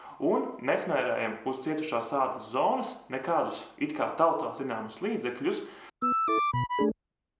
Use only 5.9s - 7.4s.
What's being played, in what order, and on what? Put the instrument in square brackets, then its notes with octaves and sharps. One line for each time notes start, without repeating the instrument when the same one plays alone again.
[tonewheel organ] B3 [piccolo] E6
[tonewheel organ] E4 A4 [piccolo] D6
[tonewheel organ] B2 [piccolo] B5
[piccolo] B5
[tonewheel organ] A3 D4 G#4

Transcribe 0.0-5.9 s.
Un nesmērējam uz cietušās ādas zonas nekādus it kā tautā zināmus līdzekļus,